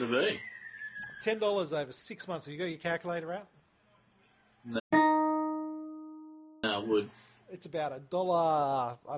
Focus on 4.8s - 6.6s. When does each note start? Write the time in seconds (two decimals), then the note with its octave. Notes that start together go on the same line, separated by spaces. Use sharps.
4.92 D#4 A#6